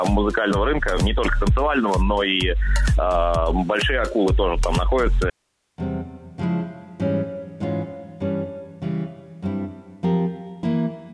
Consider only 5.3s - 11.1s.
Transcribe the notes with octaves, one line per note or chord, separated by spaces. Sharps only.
E2 C3 G3 C4
C#3 F3 G#3 E4
G#2 E3 G3 C#4
G#2 E3 G#3 C#4 F4
G2 E3 G3 C#4
C#3 E3 G3
G2 G3 C4 E4
F3 C4 G4 A#4
E3 A#3 E4